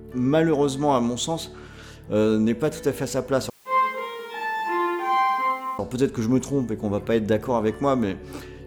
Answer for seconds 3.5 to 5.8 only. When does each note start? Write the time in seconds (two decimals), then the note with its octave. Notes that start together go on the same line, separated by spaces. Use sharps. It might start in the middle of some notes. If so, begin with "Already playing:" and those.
3.66 C5 C6
3.98 A#4
4.32 A5
4.65 F4
5.02 G5 C6
5.41 C4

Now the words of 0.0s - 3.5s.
malheureusement, à mon sens, euh, n'est pas tout à fait à sa place.